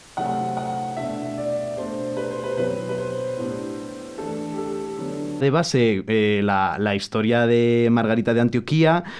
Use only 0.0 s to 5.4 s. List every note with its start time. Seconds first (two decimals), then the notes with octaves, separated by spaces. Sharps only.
0.17 C3 F#3 A3 C4 F#5
0.57 F#5
0.97 B2 A3 D4 E5
1.38 D5
1.77 B2 A3 D4 C5
2.17 B4
2.31 C5
2.44 B4
2.57 B2 F#3 C4 B4
2.89 B4
2.98 C5
3.37 A2 G3 B3 D4
4.18 E3 A3 D4 A4
4.52 G4
4.58 A4
4.98 D3 F#3 B3 D4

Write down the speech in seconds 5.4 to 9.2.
de base eh, la, la historia de Margarita de Antioquía,